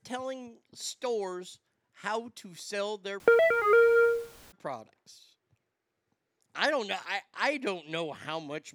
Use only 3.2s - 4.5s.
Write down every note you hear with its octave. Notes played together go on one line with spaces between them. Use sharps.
A#4
E5
A#4
G#4
A#4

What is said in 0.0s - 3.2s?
telling stores how to sell their